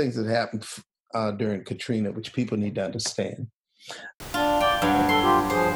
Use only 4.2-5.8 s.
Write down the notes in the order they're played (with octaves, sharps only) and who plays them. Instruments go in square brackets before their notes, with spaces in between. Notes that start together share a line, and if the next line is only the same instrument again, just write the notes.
[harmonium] D4 [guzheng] F4
[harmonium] D5 [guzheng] G5
[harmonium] D2 [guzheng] G2 F#3
[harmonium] A4 [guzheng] C6
[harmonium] F4 G4
[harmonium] F3 G#4 [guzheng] C5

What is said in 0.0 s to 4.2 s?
things that happened uh, during Katrina, which people need to understand.